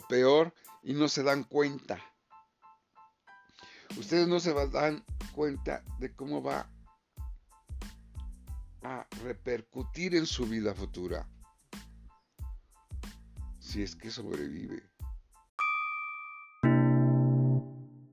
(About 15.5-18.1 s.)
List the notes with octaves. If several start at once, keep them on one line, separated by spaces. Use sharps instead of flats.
D6 D#6 D7
C3 A#3 D4 E4